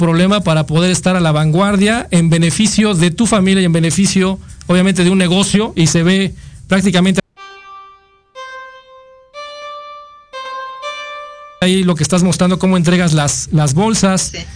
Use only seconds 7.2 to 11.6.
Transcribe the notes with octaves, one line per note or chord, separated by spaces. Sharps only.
G4
C5
D5
C5
D5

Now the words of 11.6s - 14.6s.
ahí lo que estás mostrando, cómo entregas las, las bolsas.